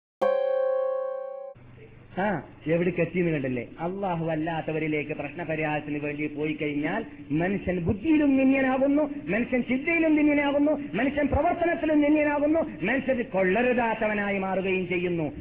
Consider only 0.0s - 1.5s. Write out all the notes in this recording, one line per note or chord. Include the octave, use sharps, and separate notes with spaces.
C5 C#5 G5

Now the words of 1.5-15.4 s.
ആ എവിടേക്ക് എത്തിയെന്ന് കണ്ടല്ലേ? അള്ളാഹു അല്ലാത്തവരിലേക്ക് പ്രശ്നപരിഹാരത്തിന് വേണ്ടി പോയി കഴിഞ്ഞാൽ മനുഷ്യൻ ബുദ്ധിയിലും നിന്യനാകുന്നു മനുഷ്യൻ ചിന്തയിലും നിന്യനാകുന്നു മനുഷ്യൻ പ്രവർത്തനത്തിലും നിന്യനാകുന്നു മനുഷ്യൻ കൊള്ളരുതാത്തവനായി മാറുകയും ചെയ്യുന്നു.